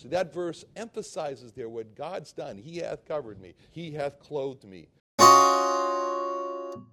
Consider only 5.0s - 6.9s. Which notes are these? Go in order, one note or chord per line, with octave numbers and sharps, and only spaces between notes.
C#4 F4 F#4 D#5 C6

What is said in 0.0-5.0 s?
See, that verse emphasizes there what God's done. He hath covered me, He hath clothed me.